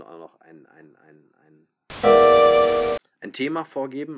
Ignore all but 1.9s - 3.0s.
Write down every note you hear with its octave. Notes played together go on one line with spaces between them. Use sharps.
E2 A#3 D5 E5